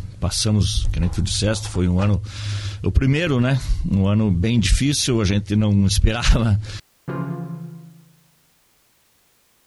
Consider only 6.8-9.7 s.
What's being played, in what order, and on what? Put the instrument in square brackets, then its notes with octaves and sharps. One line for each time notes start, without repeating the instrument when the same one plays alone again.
[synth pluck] C#3 E3 F3 F4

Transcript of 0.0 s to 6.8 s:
Passamos, que nem tu disseste, foi um ano o primeiro, né? Um ano bem difícil, a gente não esperava